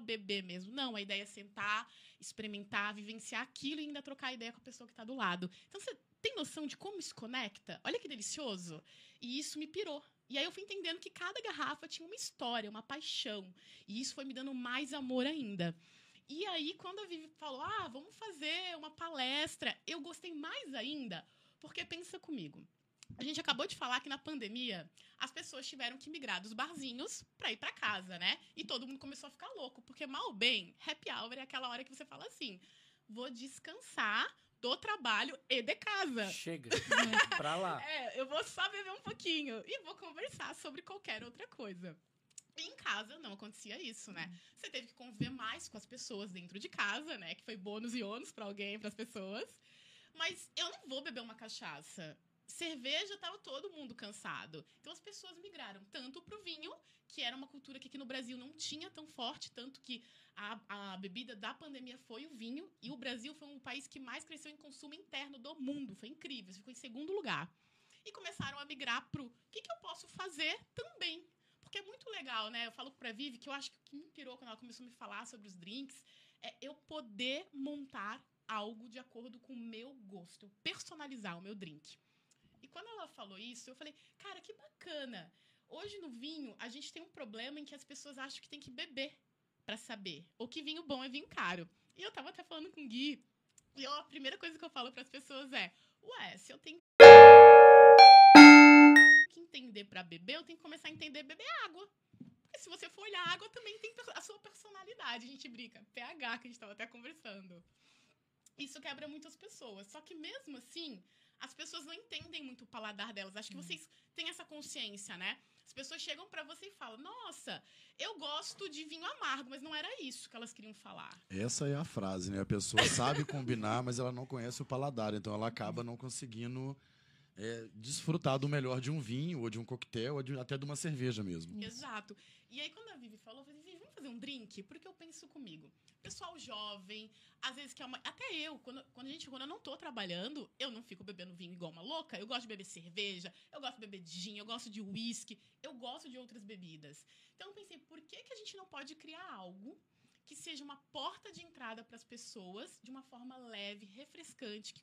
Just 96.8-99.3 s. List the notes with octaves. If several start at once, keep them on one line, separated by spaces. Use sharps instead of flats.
A#4 C#5 D5 F#5 G#5
G5
D4 F#5 A5 F6 C7 C#7
A#6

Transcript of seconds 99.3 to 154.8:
que entender pra beber, eu tenho que começar a entender beber água. Se você for olhar, a água também tem a sua personalidade. A gente brinca, pH, que a gente tava até conversando. Isso quebra muitas pessoas. Só que mesmo assim, as pessoas não entendem muito o paladar delas. Acho que vocês têm essa consciência, né? As pessoas chegam pra você e falam: Nossa, eu gosto de vinho amargo, mas não era isso que elas queriam falar. Essa é a frase, né? A pessoa sabe combinar, mas ela não conhece o paladar. Então ela acaba não conseguindo é, desfrutar do melhor de um vinho, ou de um coquetel, ou de- até de uma cerveja mesmo. Exato. E aí, quando a Vivi falou, eu falei, Vivi, vamos fazer um drink? Porque eu penso comigo. Pessoal jovem, às vezes que é uma. Até eu, quando, quando a gente, quando eu não tô trabalhando, eu não fico bebendo vinho igual uma louca. Eu gosto de beber cerveja, eu gosto de beber gin, eu gosto de whisky, eu gosto de outras bebidas. Então eu pensei, por que, que a gente não pode criar algo que seja uma porta de entrada para as pessoas de uma forma leve, refrescante, que